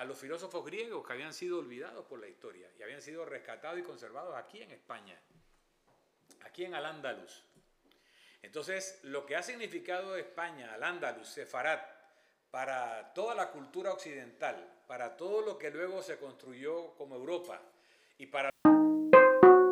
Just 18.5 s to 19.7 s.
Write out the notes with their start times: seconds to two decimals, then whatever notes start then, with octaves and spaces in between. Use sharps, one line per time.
18.65 D#4
19.13 C5
19.43 F#4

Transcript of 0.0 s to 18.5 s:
los filósofos griegos que habían sido olvidados por la historia y habían sido rescatados y conservados aquí en España, aquí en Al-Ándalus. Entonces, lo que ha significado España, Al-Ándalus, Sefarat, para toda la cultura occidental, para todo lo que luego se construyó como Europa y para